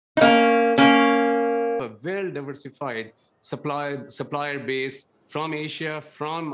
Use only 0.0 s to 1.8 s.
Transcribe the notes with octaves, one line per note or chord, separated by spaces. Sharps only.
D#4
A#3 C#4
A#3 C#4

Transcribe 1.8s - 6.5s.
a well diversified supply supplier base from Asia, from